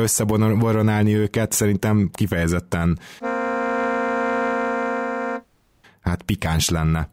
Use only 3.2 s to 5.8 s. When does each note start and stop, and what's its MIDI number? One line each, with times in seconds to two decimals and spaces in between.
3.22 5.36 58
3.22 5.36 60